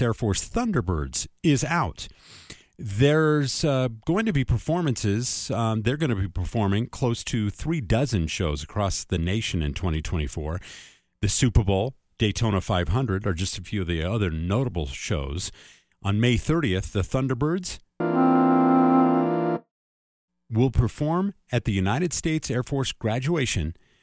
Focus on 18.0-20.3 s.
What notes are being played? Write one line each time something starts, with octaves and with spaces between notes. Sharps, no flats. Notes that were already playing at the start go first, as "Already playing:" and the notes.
Already playing: E3 A#3 D4 F4
C4